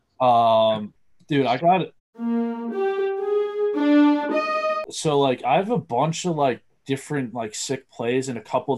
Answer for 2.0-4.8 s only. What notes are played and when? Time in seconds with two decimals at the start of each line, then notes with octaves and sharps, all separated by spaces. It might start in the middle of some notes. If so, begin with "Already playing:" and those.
2.18 A#3
2.74 G4
3.20 G#4
3.76 D4
4.33 D#5